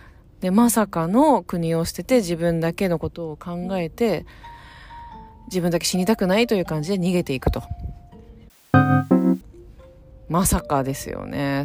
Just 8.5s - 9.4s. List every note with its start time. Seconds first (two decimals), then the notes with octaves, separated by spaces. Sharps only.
8.74 G#2 D3 C4 F#5 D#6 G6
9.11 F#3 C4 E4